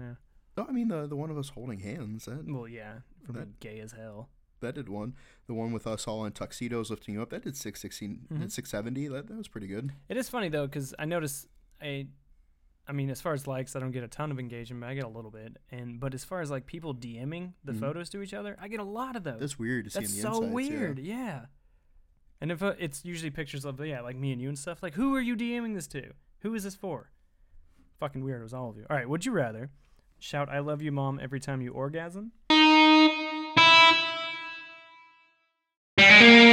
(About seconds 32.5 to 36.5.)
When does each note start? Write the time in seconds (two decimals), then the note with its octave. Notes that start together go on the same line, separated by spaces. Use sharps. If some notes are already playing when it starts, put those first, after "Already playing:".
Already playing: D#4
33.58 E4
35.99 G3
36.10 G#3
36.20 A#3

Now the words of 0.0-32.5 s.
Yeah. no, I mean the the one of us holding hands. That, Well, yeah, being That- gay as hell. that did one. The one with us all in tuxedos lifting you up. That did 616, Mhm. 670. That, that was pretty good. It is funny though, because I notice I, I mean, as far as likes, I don't get a ton of engagement. but I get a little bit, and but as far as like people DMing the Mhm. photos to each other, I get a lot of those. That's weird to see That's in the so insights, yeah. weird. Yeah. And if uh, it's usually pictures of yeah, like me and you and stuff. Like, who are you DMing this to? Who is this for? Fucking weirdos, all of you. All right, would you rather shout "I love you, mom" every time you orgasm,